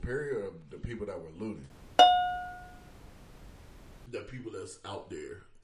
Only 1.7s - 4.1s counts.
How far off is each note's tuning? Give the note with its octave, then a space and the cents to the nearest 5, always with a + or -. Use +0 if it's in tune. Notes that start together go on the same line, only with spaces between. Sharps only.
F#5 -45